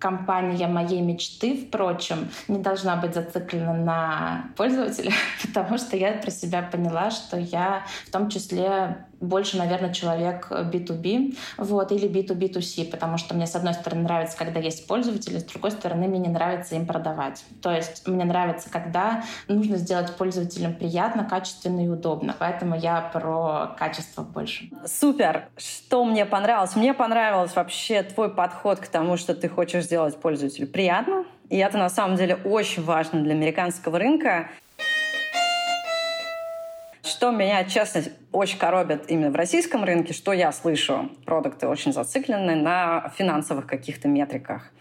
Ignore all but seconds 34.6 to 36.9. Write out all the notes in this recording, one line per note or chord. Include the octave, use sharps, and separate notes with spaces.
D#5
F5
E5